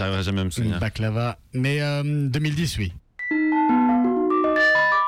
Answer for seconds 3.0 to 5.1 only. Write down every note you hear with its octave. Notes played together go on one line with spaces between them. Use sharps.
B6
D#4
A5
B3
F5
F#4
D#4
D6
D#5
A6
B5
D6